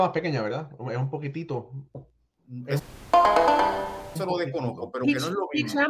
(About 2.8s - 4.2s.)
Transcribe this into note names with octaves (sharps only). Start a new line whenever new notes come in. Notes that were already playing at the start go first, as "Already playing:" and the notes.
F4
G#3
E3
D4
G3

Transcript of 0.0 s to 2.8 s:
más pequeña, ¿verdad? Es un poquitito. es